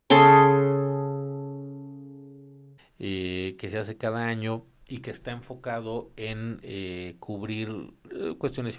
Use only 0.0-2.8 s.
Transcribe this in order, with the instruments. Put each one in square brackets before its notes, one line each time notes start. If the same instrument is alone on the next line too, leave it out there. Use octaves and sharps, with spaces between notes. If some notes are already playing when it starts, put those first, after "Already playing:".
[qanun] C#3 G#4 A4 C6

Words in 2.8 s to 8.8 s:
eh, que se hace cada año y que está enfocado en eh, cubrir eh, cuestiones